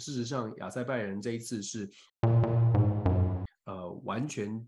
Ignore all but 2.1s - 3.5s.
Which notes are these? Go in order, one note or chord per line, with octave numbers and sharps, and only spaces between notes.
A#2
A#2
G#2
F#2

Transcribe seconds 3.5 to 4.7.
呃完全